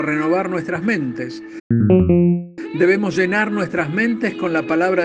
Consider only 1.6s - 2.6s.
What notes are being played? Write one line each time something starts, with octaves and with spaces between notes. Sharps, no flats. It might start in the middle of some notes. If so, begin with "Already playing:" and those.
A#2
G#2
F#3
F2
F3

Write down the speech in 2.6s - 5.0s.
Debemos llenar nuestras mentes con la palabra